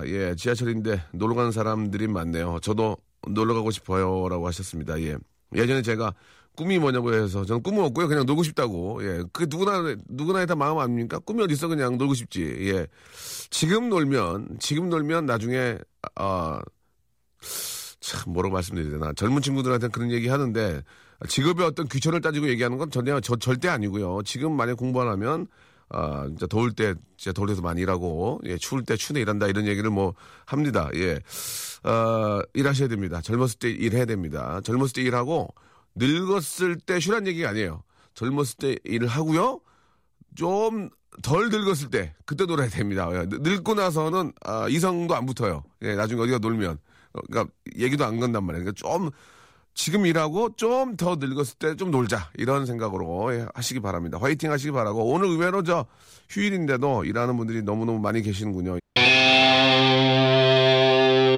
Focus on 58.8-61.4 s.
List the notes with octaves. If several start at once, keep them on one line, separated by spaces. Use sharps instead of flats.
B2
C3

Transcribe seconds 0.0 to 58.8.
예, 지하철인데 놀러 가는 사람들이 많네요. 저도 놀러 가고 싶어요. 라고 하셨습니다. 예. 예전에 제가 꿈이 뭐냐고 해서 저는 꿈은 없고요. 그냥 놀고 싶다고. 예. 그 누구나, 누구나 다 마음 아닙니까? 꿈이 어딨어. 그냥 놀고 싶지. 예. 지금 놀면, 지금 놀면 나중에, 아, 참 뭐라고 말씀드려야 되나 젊은 친구들한테 그런 얘기 하는데 직업의 어떤 귀천을 따지고 얘기하는 건 전혀 저, 절대 아니고요. 지금 만약 공부 안 하면 아 진짜 더울 때 진짜 더울 때도 많이 일하고 예 추울 때 추운데 일한다 이런 얘기를 뭐 합니다. 예. 어, 일하셔야 됩니다. 젊었을 때 일해야 됩니다. 젊었을 때 일하고 늙었을 때 쉬란 얘기가 아니에요. 젊었을 때 일을 하고요. 좀 덜 늙었을 때 그때 놀아야 됩니다. 예, 늙- 늙고 나서는 아, 이성도 안 붙어요. 예, 나중에 어디가 놀면 어, 그러니까 얘기도 안 건단 말이에요. 그러니까 좀 지금 일하고 좀 더 늙었을 때 좀 놀자 이런 생각으로 예, 하시기 바랍니다. 화이팅 하시기 바라고 오늘 의외로 저 휴일인데도 일하는 분들이 너무너무 많이 계시는군요.